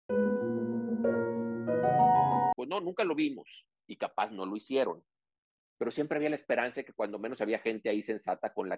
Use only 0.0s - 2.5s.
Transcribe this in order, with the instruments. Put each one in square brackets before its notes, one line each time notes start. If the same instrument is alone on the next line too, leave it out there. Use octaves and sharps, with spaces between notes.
[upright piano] G#3 B4
B3
A#2
A#3
A#3
A#3
A#2 A#4 C#5
A#2
A#2
A#2
E3 B4 D#5
C#3 D#5 F#5
B3 F#5 A#5
C#3 G#5 B5
B3 F#5 A#5